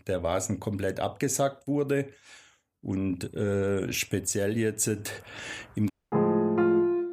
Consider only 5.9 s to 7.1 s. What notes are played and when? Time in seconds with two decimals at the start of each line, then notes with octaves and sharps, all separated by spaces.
6.12 A2 F3 G#3 G#4
6.58 F4